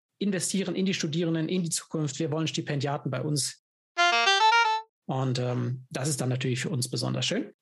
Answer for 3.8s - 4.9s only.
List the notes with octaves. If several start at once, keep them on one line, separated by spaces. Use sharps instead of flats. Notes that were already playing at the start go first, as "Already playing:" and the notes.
F4
A#3
G4
A4
A#4
A4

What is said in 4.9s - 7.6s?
Und ähm, das ist dann natürlich für uns besonders schön.